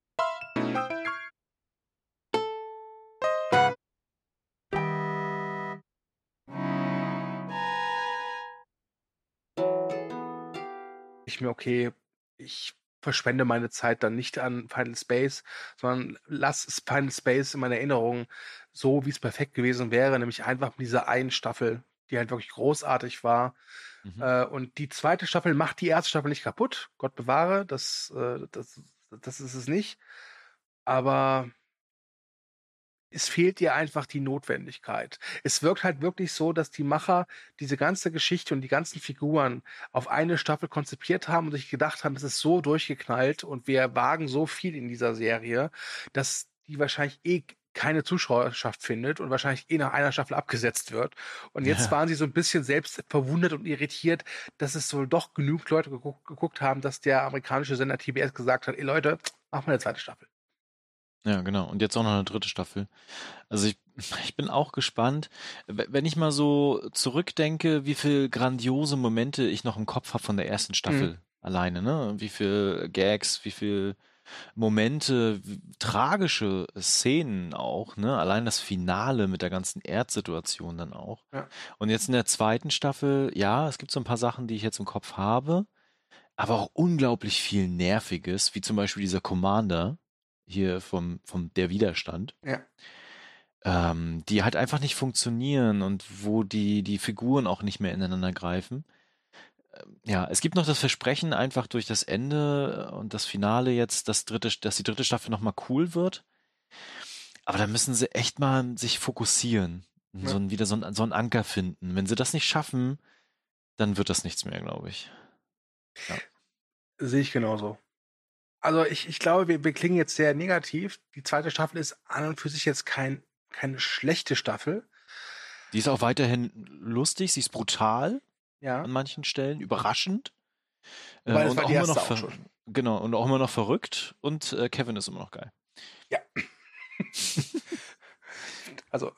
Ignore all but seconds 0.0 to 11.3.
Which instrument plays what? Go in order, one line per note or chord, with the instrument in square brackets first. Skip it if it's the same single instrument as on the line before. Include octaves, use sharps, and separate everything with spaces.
[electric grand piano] E5 F5 B5 C6 E6 F6
E7
B2 A3 C#4 D#4 E4
C5 G5 D#6 E6 G6
E4 E5 D7
C#6 F6 G#6 C7
[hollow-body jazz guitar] A4
[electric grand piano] C5 D#5
[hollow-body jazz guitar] G#2 C#3 F3 [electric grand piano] B4 [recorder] F#5
[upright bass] D#3 G3 [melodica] B3 D#5 E5 [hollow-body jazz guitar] G4 G5
[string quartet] C#3 F#3 B3 C#4 D#4 E4
B4 G#5 A#5
[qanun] E3 F#3
G#4 A4
B3
G4 F5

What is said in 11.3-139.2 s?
ich mir, okay, ich verschwende meine Zeit dann nicht an Final Space, sondern lass Final Space in meiner Erinnerung so, wie es perfekt gewesen wäre, nämlich einfach mit dieser einen Staffel, die halt wirklich großartig war. Mhm. Äh, und die zweite Staffel macht die erste Staffel nicht kaputt. Gott bewahre, das, äh, das, das ist es nicht. Aber es fehlt dir einfach die Notwendigkeit. Es wirkt halt wirklich so, dass die Macher diese ganze Geschichte und die ganzen Figuren auf eine Staffel konzipiert haben und sich gedacht haben, es ist so durchgeknallt und wir wagen so viel in dieser Serie, dass die wahrscheinlich eh keine Zuschauerschaft findet und wahrscheinlich eh nach einer Staffel abgesetzt wird. Und jetzt ja. waren sie so ein bisschen selbst verwundert und irritiert, dass es wohl doch genug Leute geguckt, geguckt haben, dass der amerikanische Sender TBS gesagt hat, ey Leute, machen wir eine zweite Staffel. Ja, genau. Und jetzt auch noch eine dritte Staffel. Also ich, ich bin auch gespannt. Wenn ich mal so zurückdenke, wie viel grandiose Momente ich noch im Kopf habe von der ersten Staffel mhm. alleine, ne? Wie viel Gags, wie viel Momente, tragische Szenen auch, ne? Allein das Finale mit der ganzen Erdsituation dann auch. Ja. Und jetzt in der zweiten Staffel, ja, es gibt so ein paar Sachen, die ich jetzt im Kopf habe, aber auch unglaublich viel Nerviges, wie zum Beispiel dieser Commander hier vom, vom Der Widerstand. Ja. Ähm, die halt einfach nicht funktionieren und wo die, die Figuren auch nicht mehr ineinander greifen ja, es gibt noch das Versprechen einfach durch das Ende und das Finale jetzt, dass dritte, dass die dritte Staffel nochmal cool wird. Aber da müssen sie echt mal sich fokussieren. Ja. So ein, wieder so ein, so ein Anker finden. Wenn sie das nicht schaffen, dann wird das nichts mehr, glaube ich. Ja. Sehe ich genauso. Also ich, ich glaube, wir, wir klingen jetzt sehr negativ. Die zweite Staffel ist an und für sich jetzt kein, keine schlechte Staffel. Die ist auch weiterhin lustig, sie ist brutal ja. an manchen Stellen, überraschend. Äh, Weil und auch immer noch auch Genau, und auch immer noch verrückt und äh, Kevin ist immer noch geil. Ja. also,